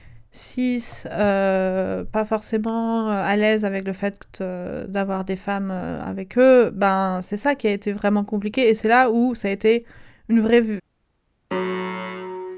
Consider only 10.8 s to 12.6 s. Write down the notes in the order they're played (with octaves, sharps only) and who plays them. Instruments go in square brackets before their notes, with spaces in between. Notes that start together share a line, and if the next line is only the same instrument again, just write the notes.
[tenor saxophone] A2 [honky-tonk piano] F#3